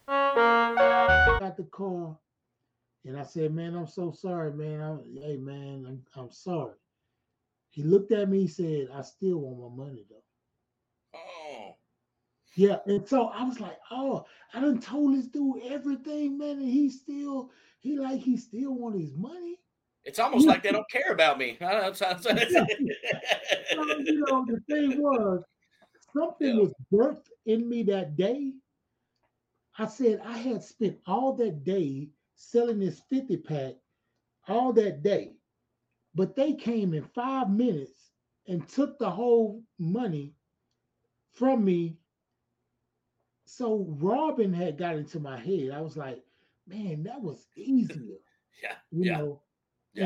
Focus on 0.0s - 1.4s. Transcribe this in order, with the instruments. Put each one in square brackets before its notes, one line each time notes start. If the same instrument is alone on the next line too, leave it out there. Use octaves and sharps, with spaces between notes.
[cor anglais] C#4
[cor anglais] A#3 [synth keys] A#4
[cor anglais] A#3 [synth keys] C#5 F#5
[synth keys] D#2 [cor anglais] F#5
[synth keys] G#1 A#4 C#6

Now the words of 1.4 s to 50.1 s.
out the car. And I said, Man, I'm so sorry, man. I'm, hey, man, I'm, I'm sorry. He looked at me, he said, I still want my money, though. Oh, Yeah. And so I was like, Oh, I done told this dude everything, man. And he still, he like, he still want his money. it's almost like they don't care about me. I don't know, So, you know, the thing was, something Yeah. was birthed in me that day. I said I had spent all that day selling this 50 pack, all that day, but they came in five minutes and took the whole money from me. So Robin had got into my head. I was like, man, that was easier yeah, you yeah, know. Yeah.